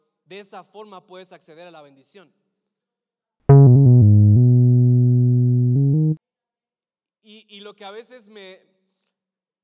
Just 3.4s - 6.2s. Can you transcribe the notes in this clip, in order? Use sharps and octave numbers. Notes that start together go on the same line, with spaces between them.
C#3
B2
C#3
B2
G#2
B2
C#3
D#3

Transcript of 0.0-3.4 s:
de esa forma puedes acceder a la bendición.